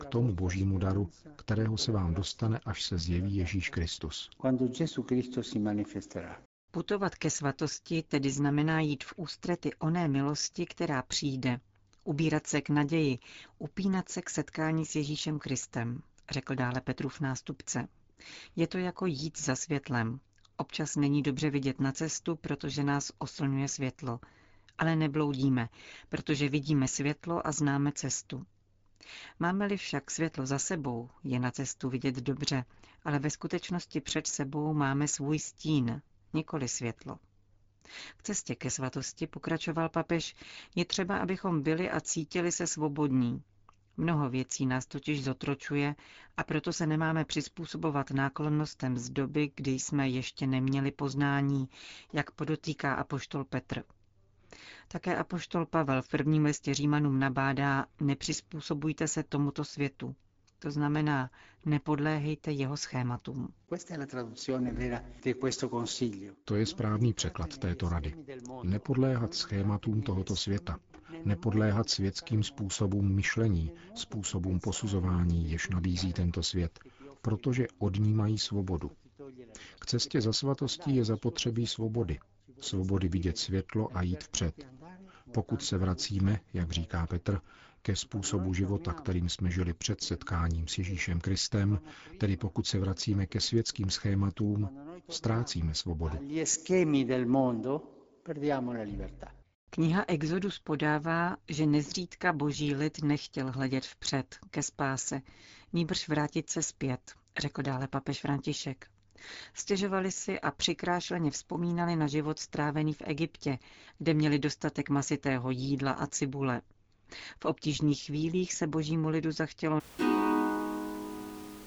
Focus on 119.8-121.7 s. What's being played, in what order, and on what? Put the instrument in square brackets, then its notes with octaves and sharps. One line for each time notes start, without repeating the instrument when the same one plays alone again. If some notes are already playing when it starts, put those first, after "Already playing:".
[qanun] G#3 B3 D#4 F#4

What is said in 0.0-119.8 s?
tomu božímu daru, kterého se vám dostane, až se zjeví Ježíš Kristus. Putovat ke svatosti tedy znamená jít v ústrety oné milosti, která přijde, ubírat se k naději, upínat se k setkání s Ježíšem Kristem, řekl dále Petrův nástupce. Je to jako jít za světlem. Občas není dobře vidět na cestu, protože nás oslňuje světlo, ale nebloudíme, protože vidíme světlo a známe cestu. Máme-li však světlo za sebou, je na cestu vidět dobře, ale ve skutečnosti před sebou máme svůj stín, nikoli světlo. K cestě ke svatosti, pokračoval papež, je třeba, abychom byli a cítili se svobodní. Mnoho věcí nás totiž zotročuje a proto se nemáme přizpůsobovat náklonnostem z doby, kdy jsme ještě neměli poznání, jak podotýká apoštol Petr. Také apoštol Pavel v prvním listě Římanům nabádá, nepřizpůsobujte se tomuto světu. To znamená, nepodléhejte jeho schématům. To je správný překlad této rady. Nepodléhat schématům tohoto světa. Nepodléhat světským způsobům myšlení, způsobům posuzování, jež nabízí tento svět, protože odnímají svobodu. K cestě za svatostí je zapotřebí svobody, svobody vidět světlo a jít vpřed. Pokud se vracíme, jak říká Petr, ke způsobu života, kterým jsme žili před setkáním s Ježíšem Kristem, tedy pokud se vracíme ke světským schématům, ztrácíme svobodu. Kniha Exodus podává, že nezřídka boží lid nechtěl hledět vpřed ke spáse, níbrž vrátit se zpět, řekl dále papež František. Stěžovali si a přikrášleně vzpomínali na život strávený v Egyptě, kde měli dostatek masitého jídla a cibule. V obtížných chvílích se božímu lidu zachtělo